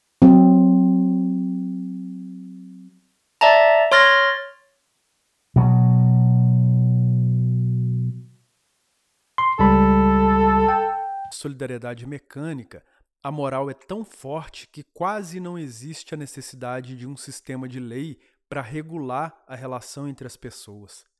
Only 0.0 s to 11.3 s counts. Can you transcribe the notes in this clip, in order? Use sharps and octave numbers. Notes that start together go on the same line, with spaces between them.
F#3 C4
D5 E5 A5 A#5
C#5 C6 F6 A6 A#6
B2 F#3
C6
C#2 G3 A4 B5
G5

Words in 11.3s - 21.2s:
solidariedade mecânica, a moral é tão forte que quase não existe a necessidade de um sistema de lei para regular a relação entre as pessoas.